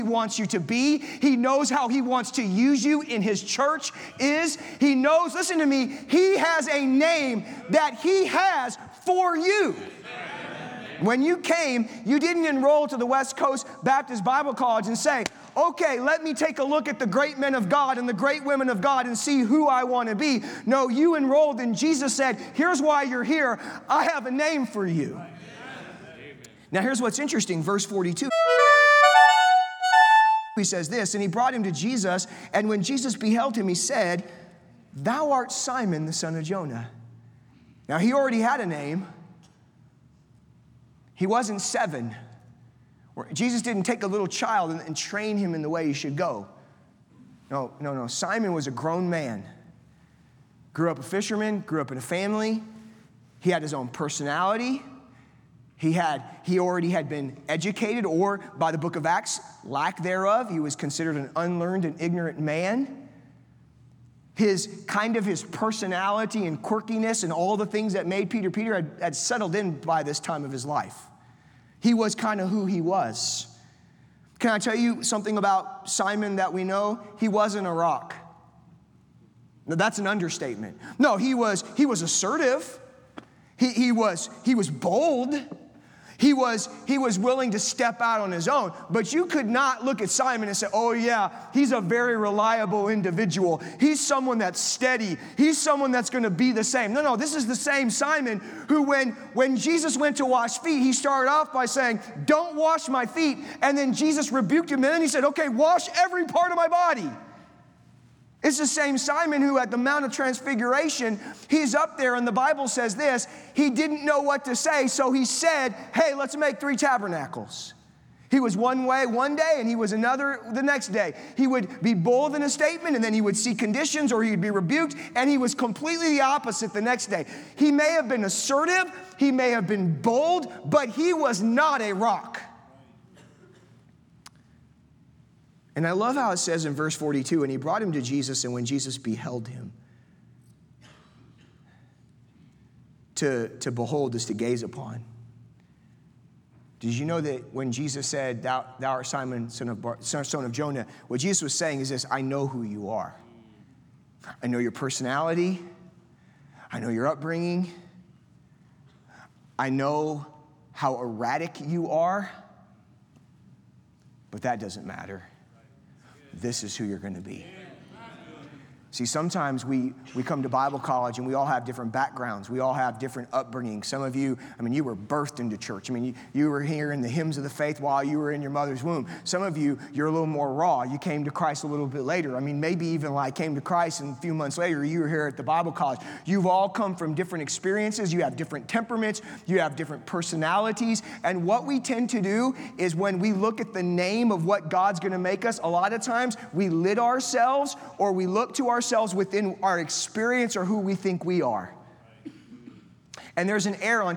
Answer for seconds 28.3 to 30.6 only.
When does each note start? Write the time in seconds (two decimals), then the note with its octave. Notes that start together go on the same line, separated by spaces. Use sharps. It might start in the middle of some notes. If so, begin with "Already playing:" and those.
Already playing: E5
28.47 B4
28.58 D5
29.03 F#5
29.15 A5
29.28 F#5
29.82 F#5
29.92 A5